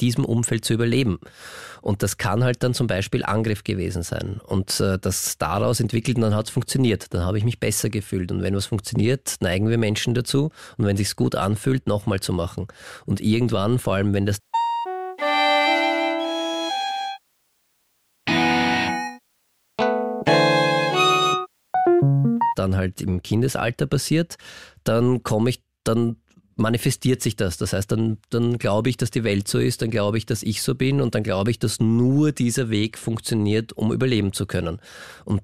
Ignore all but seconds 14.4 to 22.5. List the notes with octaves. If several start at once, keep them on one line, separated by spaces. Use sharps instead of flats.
A#5
F#4
D4 D5 G5
E4
G#5
G5
F#2 E3 B3 D#4 F#5 G#5 A#6
A3 B3 B4
D3 E3 A3 C5 G#5
F#4 D#6
F#5
F4
C#3
A#3
A#5